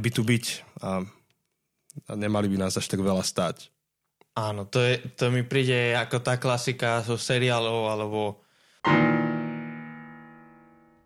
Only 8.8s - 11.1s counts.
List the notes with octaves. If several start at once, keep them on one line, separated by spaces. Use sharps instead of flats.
A#2 D#3 E3 A#5 C6